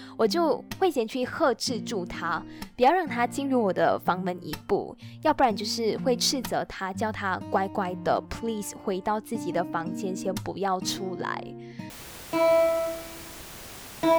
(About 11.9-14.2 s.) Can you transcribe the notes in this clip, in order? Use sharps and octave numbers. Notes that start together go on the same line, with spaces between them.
E4
E4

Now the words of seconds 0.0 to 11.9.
我就会先去呵斥住他，不要让他进入我的房门一步，要不然就是会斥责他，叫他乖乖的，please 回到自己的房间，先不要出来。